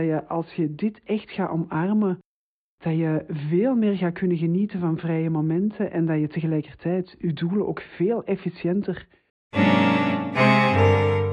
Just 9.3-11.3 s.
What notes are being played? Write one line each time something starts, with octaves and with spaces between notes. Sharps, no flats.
G#2 C3 F#3 A#3 C#4 D4
C3 G#3 C4 G4 G#4 C5
G2 D3 A#4